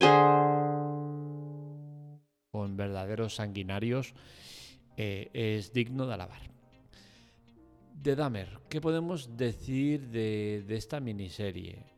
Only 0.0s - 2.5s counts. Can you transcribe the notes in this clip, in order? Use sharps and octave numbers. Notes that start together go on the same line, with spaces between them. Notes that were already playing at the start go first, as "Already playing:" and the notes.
D3 G#4 C5 G#5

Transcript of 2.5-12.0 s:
verdaderos sanguinarios eh, es digno de alabar de Dahmer, ¿qué podemos decir de, esta miniserie?